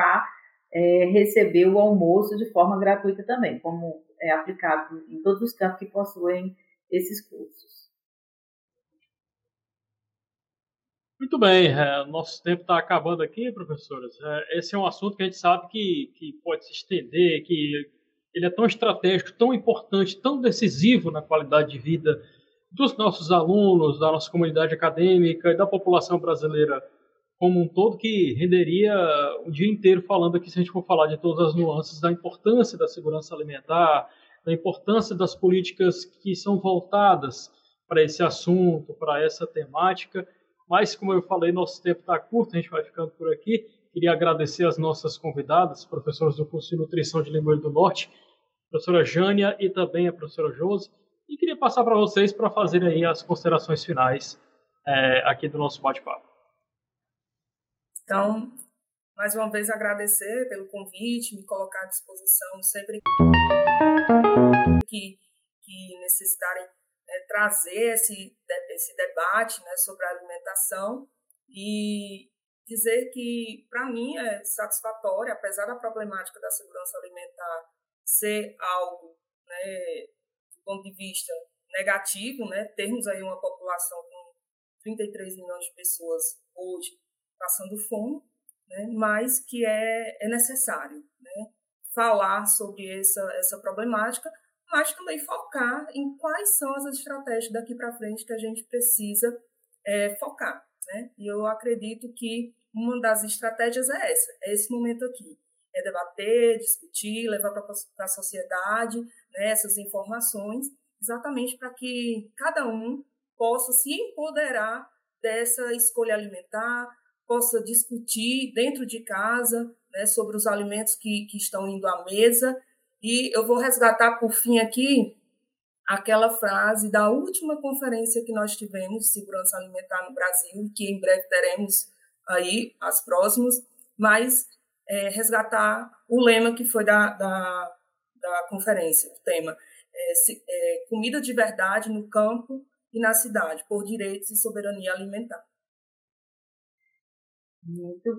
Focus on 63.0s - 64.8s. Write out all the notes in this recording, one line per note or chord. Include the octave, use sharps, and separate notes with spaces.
C#6
E2
A#5
D5
A5
D#4
G#6
A#3
G#4
B2
G#5
E2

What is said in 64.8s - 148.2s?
que, que necessitarem né, trazer esse, esse debate né, sobre a alimentação e dizer que, para mim, é satisfatório, apesar da problemática da segurança alimentar ser algo, né, do ponto de vista negativo, né, termos aí uma população com 33 milhões de pessoas hoje passando fome, né, mas que é, é necessário né, falar sobre essa, essa problemática, mas também focar em quais são as estratégias daqui para frente que a gente precisa é, focar. Né? E eu acredito que uma das estratégias é essa, é esse momento aqui. É debater, discutir, levar para a sociedade né, essas informações, exatamente para que cada um possa se empoderar dessa escolha alimentar, possa discutir dentro de casa né, sobre os alimentos que, que estão indo à mesa. E eu vou resgatar, por fim, aqui aquela frase da última conferência que nós tivemos de segurança alimentar no Brasil, que em breve teremos aí as próximas, mas é, resgatar o lema que foi da, da, da conferência, o tema é, se, é, comida de verdade no campo e na cidade, por direitos e soberania alimentar. Muito